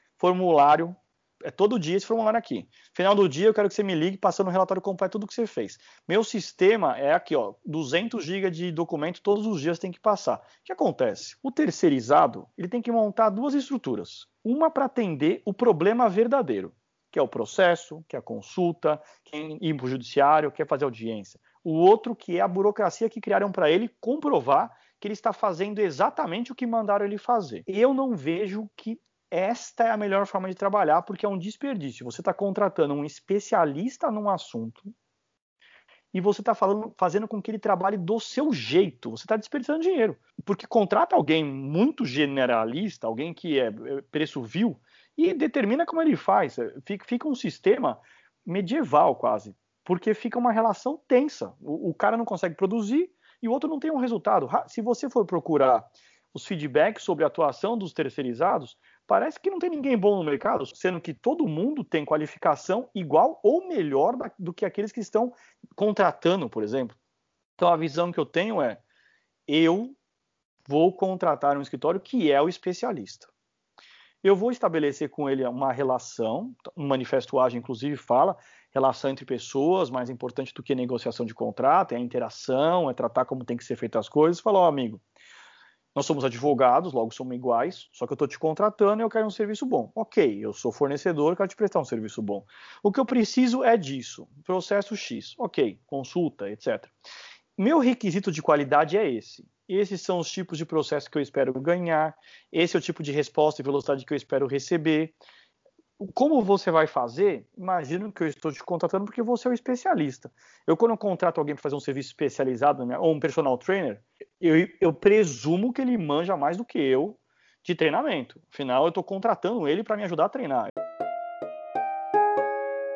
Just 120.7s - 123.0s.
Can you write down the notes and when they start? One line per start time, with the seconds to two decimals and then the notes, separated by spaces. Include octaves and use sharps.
120.77 E5
121.00 F5
121.42 D#5
121.75 G5
122.14 G#4
122.37 C#5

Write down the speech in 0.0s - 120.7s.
formulário. É todo dia esse formulário aqui. Final do dia, eu quero que você me ligue passando o relatório completo tudo que você fez. Meu sistema é aqui, ó, 200 GB de documento todos os dias tem que passar. O que acontece? O terceirizado, ele tem que montar duas estruturas. Uma para atender o problema verdadeiro que é o processo, que é a consulta, quem ir para o judiciário, quer fazer audiência. O outro que é a burocracia que criaram para ele comprovar que ele está fazendo exatamente o que mandaram ele fazer. Eu não vejo que esta é a melhor forma de trabalhar, porque é um desperdício. Você está contratando um especialista num assunto e você está fazendo com que ele trabalhe do seu jeito. Você está desperdiçando dinheiro. Porque contrata alguém muito generalista, alguém que é, é preço vil, e determina como ele faz. Fica, um sistema medieval quase, porque fica uma relação tensa. O, o, cara não consegue produzir e o outro não tem um resultado. Se você for procurar os feedbacks sobre a atuação dos terceirizados, parece que não tem ninguém bom no mercado, sendo que todo mundo tem qualificação igual ou melhor do que aqueles que estão contratando, por exemplo. Então a visão que eu tenho é: eu vou contratar um escritório que é o especialista. Eu vou estabelecer com ele uma relação, o manifesto AGE, inclusive, fala relação entre pessoas, mais importante do que negociação de contrato, é a interação, é tratar como tem que ser feitas as coisas. Falou, oh, amigo, nós somos advogados, logo somos iguais, só que eu estou te contratando e eu quero um serviço bom. Ok, eu sou fornecedor, quero te prestar um serviço bom. O que eu preciso é disso, processo X. Ok, consulta, etc. Meu requisito de qualidade é esse. Esses são os tipos de processo que eu espero ganhar, esse é o tipo de resposta e velocidade que eu espero receber. Como você vai fazer? Imagino que eu estou te contratando porque você é o especialista. Eu, quando eu contrato alguém para fazer um serviço especializado, né, ou um personal trainer, eu, eu presumo que ele manja mais do que eu de treinamento. Afinal, eu estou contratando ele para me ajudar a treinar.